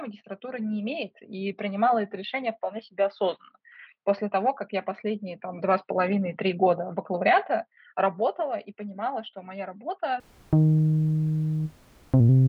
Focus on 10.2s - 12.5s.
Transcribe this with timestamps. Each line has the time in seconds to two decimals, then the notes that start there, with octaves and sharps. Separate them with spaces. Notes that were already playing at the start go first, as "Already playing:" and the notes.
10.53 D#3
12.14 C3
12.20 A#2
12.29 C3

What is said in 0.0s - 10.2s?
магистратуры не имеет и принимала это решение вполне себе осознанно после того, как я последние там два с половиной, три года бакалавриата работала и понимала, что моя работа